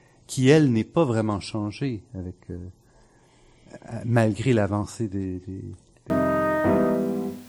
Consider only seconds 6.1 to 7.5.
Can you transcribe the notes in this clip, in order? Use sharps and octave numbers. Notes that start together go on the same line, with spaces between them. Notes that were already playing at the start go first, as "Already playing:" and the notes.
Already playing: F2 C3 D#3 G3 D#4
G#2 E3 G3 B3